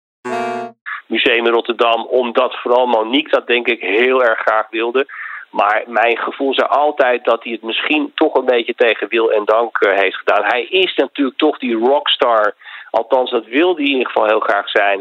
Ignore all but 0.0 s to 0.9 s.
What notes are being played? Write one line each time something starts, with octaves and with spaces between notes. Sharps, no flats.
B2 A3 A#3